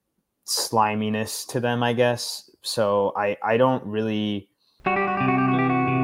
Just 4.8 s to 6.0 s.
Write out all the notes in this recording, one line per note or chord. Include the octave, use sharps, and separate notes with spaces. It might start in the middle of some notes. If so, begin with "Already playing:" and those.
G3 F#4
G4
F#4
C3 G4
F#4
G4
F#4
E3
G4
F#4
C3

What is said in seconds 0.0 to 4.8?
sliminess to them, I guess. So, I I don't really